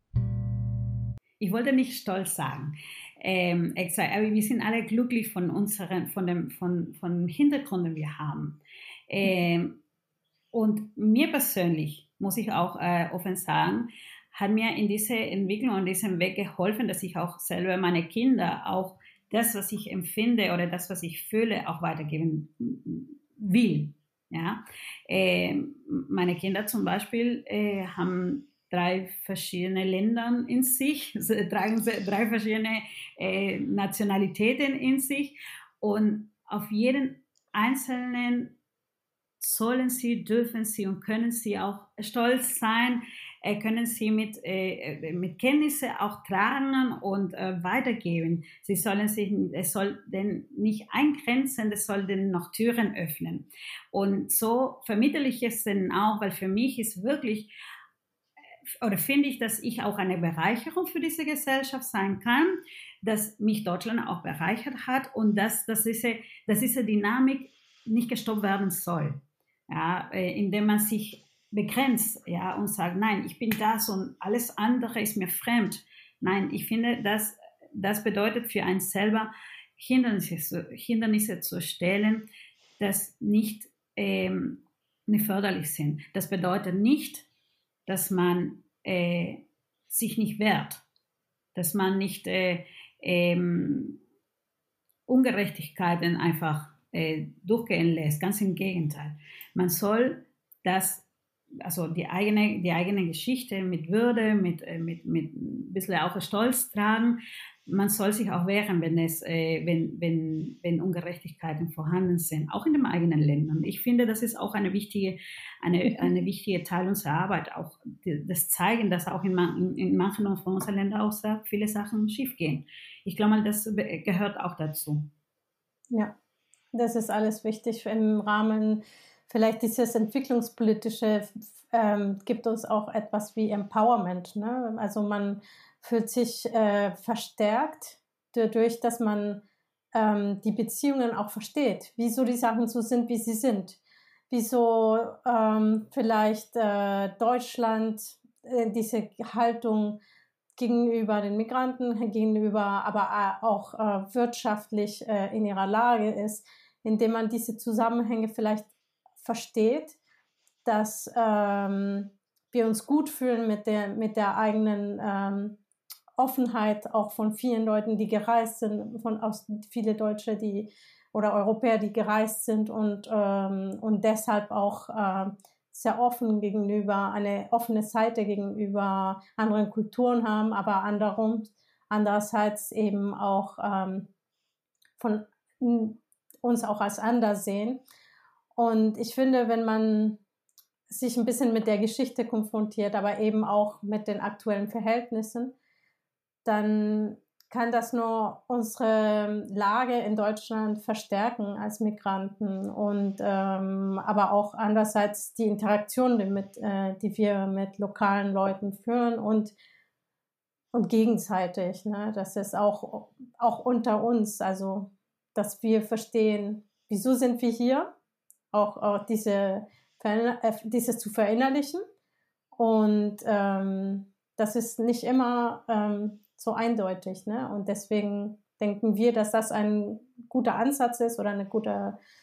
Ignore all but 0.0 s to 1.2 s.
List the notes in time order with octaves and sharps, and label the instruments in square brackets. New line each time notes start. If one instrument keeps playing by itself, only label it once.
[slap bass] C2 A#2 G3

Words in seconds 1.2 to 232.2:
ich wollte nicht stolz sagen, ähm, aber wir sind alle glücklich von unseren, von dem, von, von Hintergründen wir haben. Ähm, und mir persönlich, muss ich auch äh, offen sagen, hat mir in dieser Entwicklung und diesem Weg geholfen, dass ich auch selber meine Kinder auch das, was ich empfinde oder das, was ich fühle, auch weitergeben will. Ja, äh, meine Kinder zum Beispiel äh, haben drei verschiedene Länder in sich, drei, drei verschiedene äh, Nationalitäten in sich und auf jeden einzelnen sollen sie, dürfen sie und können sie auch stolz sein, äh, können sie mit, äh, mit Kenntnisse auch tragen und äh, weitergeben. Sie sollen sich, es soll denn nicht eingrenzen, es soll denn noch Türen öffnen. Und so vermittle ich es denn auch, weil für mich ist wirklich oder finde ich, dass ich auch eine Bereicherung für diese Gesellschaft sein kann, dass mich Deutschland auch bereichert hat und dass, dass, diese, dass diese Dynamik nicht gestoppt werden soll. Ja, äh, indem man sich begrenzt, ja, und sagt, nein, ich bin das und alles andere ist mir fremd. Nein, ich finde, dass das bedeutet für einen selber Hindernisse, Hindernisse zu stellen, das nicht ähm, nicht förderlich sind. Das bedeutet nicht, dass man äh, sich nicht wehrt, dass man nicht äh, ähm, Ungerechtigkeiten einfach äh, durchgehen lässt. Ganz im Gegenteil. Man soll das, also die eigene, die eigene Geschichte mit Würde, mit, äh, mit, mit ein bisschen auch Stolz tragen, man soll sich auch wehren, wenn es, äh, wenn, wenn, wenn Ungerechtigkeiten vorhanden sind, auch in den eigenen Ländern. Ich finde, das ist auch eine wichtige, eine, eine wichtige Teil unserer Arbeit, auch das Zeigen, dass auch in, man, in manchen von unseren Ländern auch sehr viele Sachen schiefgehen. Ich glaube mal, das gehört auch dazu. Ja, das ist alles wichtig im Rahmen vielleicht dieses entwicklungspolitische ähm, gibt uns auch etwas wie Empowerment. Ne? Also man fühlt sich äh, verstärkt dadurch, dass man ähm, die Beziehungen auch versteht, wieso die Sachen so sind, wie sie sind, wieso ähm, vielleicht äh, Deutschland äh, diese Haltung gegenüber den Migranten, gegenüber aber auch äh, wirtschaftlich äh, in ihrer Lage ist, indem man diese Zusammenhänge vielleicht versteht, dass ähm, wir uns gut fühlen mit der, mit der eigenen ähm, Offenheit auch von vielen Leuten, die gereist sind, von aus viele Deutsche, die oder Europäer, die gereist sind und ähm, und deshalb auch äh, sehr offen gegenüber eine offene Seite gegenüber anderen Kulturen haben, aber anderem andererseits eben auch ähm, von uns auch als anders sehen. Und ich finde, wenn man sich ein bisschen mit der Geschichte konfrontiert, aber eben auch mit den aktuellen Verhältnissen, dann kann das nur unsere Lage in Deutschland verstärken als Migranten und ähm, aber auch andererseits die Interaktion, die, äh, die wir mit lokalen Leuten führen und und gegenseitig, ne? Das ist auch auch unter uns, also dass wir verstehen, wieso sind wir hier, auch, auch diese äh, dieses zu verinnerlichen. Und ähm, das ist nicht immer ähm, so eindeutig. Ne? Und deswegen denken wir, dass das ein guter Ansatz ist oder eine gute